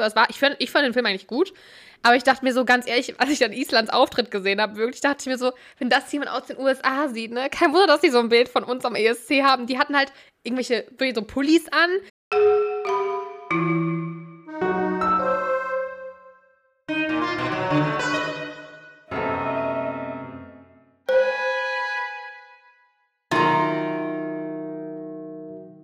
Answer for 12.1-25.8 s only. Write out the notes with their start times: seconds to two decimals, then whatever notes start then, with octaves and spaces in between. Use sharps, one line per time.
12.32 G#4 F#5
12.85 G4 F5 B5
13.50 E3 E4 F4
14.47 D#4
14.61 F#3 F#4
15.01 E6
15.19 C5 C#5
16.88 D#4
17.09 A#2
17.21 F4
17.38 B2
17.52 F#3
17.70 D3
17.82 A3
17.99 B4
18.13 D#5
19.11 F#2 C3 A3 B3 D#5 E5
21.09 B4 C5 G#5
23.31 D#3 F#3 F4 F#4 E5 A#5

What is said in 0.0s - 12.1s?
Also Es war, ich, fand, ich fand den Film eigentlich gut. Aber ich dachte mir so ganz ehrlich, als ich dann Islands Auftritt gesehen habe, wirklich dachte ich mir so, wenn das jemand aus den USA sieht, ne, kein Wunder, dass die so ein Bild von uns am ESC haben. Die hatten halt irgendwelche, so Pullis an.